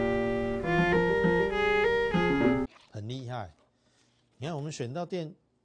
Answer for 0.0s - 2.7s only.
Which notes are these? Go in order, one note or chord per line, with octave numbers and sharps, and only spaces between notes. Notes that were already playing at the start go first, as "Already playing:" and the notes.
Already playing: A#2 G4
E3 F4
F3
F3 A#4
G3
F3
G3
G#4
A#4
F3 G#4
C#3
A#2
C3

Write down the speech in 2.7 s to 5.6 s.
很厉害？你看，我们选到电